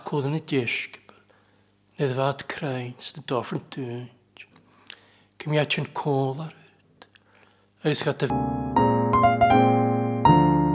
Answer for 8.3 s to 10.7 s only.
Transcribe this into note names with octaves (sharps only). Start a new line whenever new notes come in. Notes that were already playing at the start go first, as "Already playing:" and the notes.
Already playing: D2 C3 G3 A#3 G#5
A#2 G#3 C4 A#5
C6
F5
F5
A#2 G#3 C4 G5
D2 D3 F3 A#5